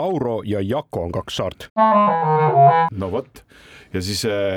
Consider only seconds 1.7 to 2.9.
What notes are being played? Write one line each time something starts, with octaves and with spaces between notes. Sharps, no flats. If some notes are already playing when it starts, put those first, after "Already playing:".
A3
G#3
E3
D#3
D#3
B2
C#3
E3